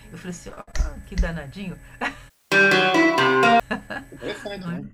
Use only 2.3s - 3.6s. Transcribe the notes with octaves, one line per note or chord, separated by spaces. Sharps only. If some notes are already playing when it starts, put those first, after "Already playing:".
G3
F#3
E4
C3
A#3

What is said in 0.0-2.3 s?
Eu falei assim, ó, que danadinho.